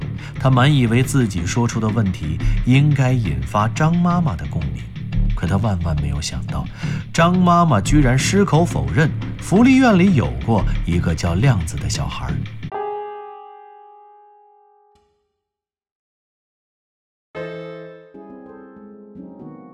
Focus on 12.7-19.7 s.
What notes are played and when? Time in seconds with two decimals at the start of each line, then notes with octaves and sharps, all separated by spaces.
12.72 G4 G#4
17.35 E3 A4 C5 D#5
18.14 G3 C#4 E4 G#4
18.30 C4
18.46 A4 C5
18.76 G#3
19.15 F#3 C4 C#4 D#4
19.39 D#3 A#3 B3 F#4